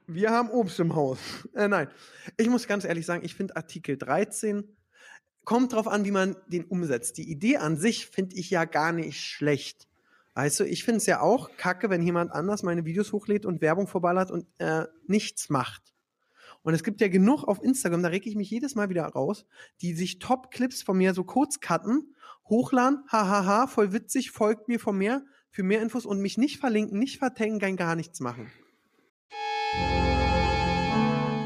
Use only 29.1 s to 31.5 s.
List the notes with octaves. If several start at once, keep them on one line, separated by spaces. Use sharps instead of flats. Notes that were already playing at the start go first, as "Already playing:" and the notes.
A4 G#5
F1 C2 F3
D3 A3 B3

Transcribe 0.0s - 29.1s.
Wir haben Obst im Haus. Äh, nein, ich muss ganz ehrlich sagen, ich finde Artikel 13 kommt drauf an, wie man den umsetzt. Die Idee an sich finde ich ja gar nicht schlecht. Weißt du, ich finde es ja auch kacke, wenn jemand anders meine Videos hochlädt und Werbung vorballert und äh, nichts macht. Und es gibt ja genug auf Instagram, da reg ich mich jedes Mal wieder raus, die sich Top-Clips von mir so kurz cutten, hochladen, hahaha, voll witzig, folgt mir von mir für mehr Infos und mich nicht verlinken, nicht vertaggen, kein gar nichts machen.